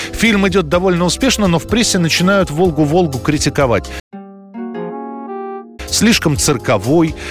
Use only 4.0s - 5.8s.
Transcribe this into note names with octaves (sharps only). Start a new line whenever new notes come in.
G3
A#3 F#4
F3 D#4 F4 G#4
C#4
G4